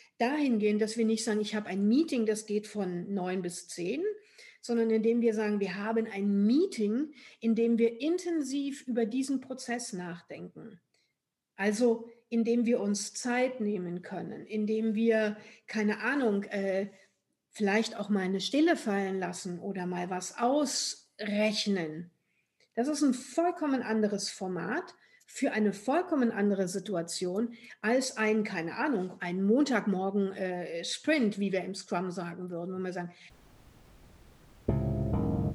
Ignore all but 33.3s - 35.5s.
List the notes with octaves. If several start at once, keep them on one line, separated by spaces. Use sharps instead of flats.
C#2 A2 C3
F#1 C#2 A2 D#3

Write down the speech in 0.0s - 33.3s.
dahingehend, dass wir nicht sagen, ich habe ein Meeting, das geht von neun bis zehn, sondern indem wir sagen, wir haben ein Meeting, in dem wir intensiv über diesen Prozess nachdenken. Also indem wir uns Zeit nehmen können, indem wir, keine Ahnung, äh, vielleicht auch mal eine Stille fallen lassen oder mal was ausrechnen. Das ist ein vollkommen anderes Format, für eine vollkommen andere Situation als ein, keine Ahnung, ein Montagmorgen äh, Sprint, wie wir im Scrum sagen würden, wo wir sagen,